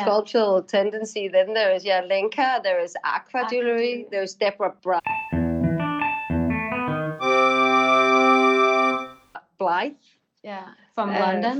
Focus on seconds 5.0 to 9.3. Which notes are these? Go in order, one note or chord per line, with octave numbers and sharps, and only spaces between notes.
A5
E2
E3
D4
A5
E2
A3
B3
D#3
C3 C4 D6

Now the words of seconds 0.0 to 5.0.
sculptural tendency, then there is yeah Lenka, there is Aqua Aqua Jewelry, Jewelry. there's Deborah